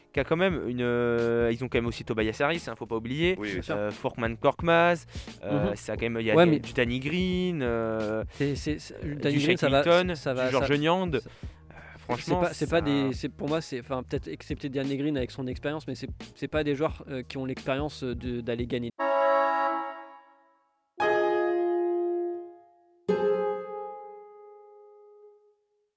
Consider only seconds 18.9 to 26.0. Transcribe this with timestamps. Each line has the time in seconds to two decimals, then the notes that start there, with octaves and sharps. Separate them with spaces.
18.99 C#4 E4 C#5 A#5
21.00 F4 G#4 D#5 G#5
23.08 G#4 A4 C5 G#5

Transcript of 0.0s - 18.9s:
qui a quand même une. euh, ils ont quand même aussi Tobias Harris, hein, faut pas oublier. Oui. Euh, Forkman Korkmaz, euh, Mhm. ça a quand même, il y a Ouais, il mais- du Danny Green, euh, du Danny Green, ça va, Milton, ça va, du George ça- ça- Euh, c'est pas, ça- pas des, c'est pour moi, c'est, enfin peut-être excepté Danny Green avec son expérience, mais c'est, pas des joueurs euh, qui ont l'expérience de- d'aller gagner